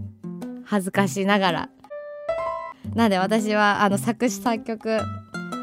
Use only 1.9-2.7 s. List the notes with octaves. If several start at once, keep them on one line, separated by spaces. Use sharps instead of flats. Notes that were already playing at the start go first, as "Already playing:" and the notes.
Already playing: D5
E5
C6
B5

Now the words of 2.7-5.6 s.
なんで私はあの作詞作曲